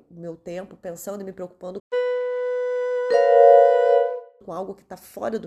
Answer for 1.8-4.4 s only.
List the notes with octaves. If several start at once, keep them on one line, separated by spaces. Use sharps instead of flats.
B4
A#4 C#5 F5